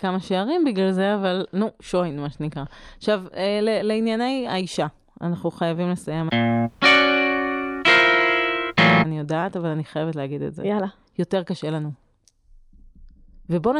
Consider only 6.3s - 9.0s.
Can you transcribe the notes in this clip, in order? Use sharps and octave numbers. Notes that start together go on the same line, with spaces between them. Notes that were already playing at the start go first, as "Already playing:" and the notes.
A#2
C#4 F#4 D5 F#5
E4 F4 A#4 C5
A2 E3 F#3 G3 A#3 F4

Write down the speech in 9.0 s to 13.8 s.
אני יודעת, אבל אני חייבת להגיד את זה. יאללה. יותר קשה לנו. ובואו